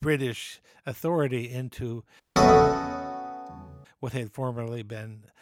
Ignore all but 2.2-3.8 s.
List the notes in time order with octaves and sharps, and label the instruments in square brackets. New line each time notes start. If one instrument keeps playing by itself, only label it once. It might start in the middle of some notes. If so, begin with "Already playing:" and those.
[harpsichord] B3 C#4 F#4 A4 D#5 E5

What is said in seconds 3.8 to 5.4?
what had formerly been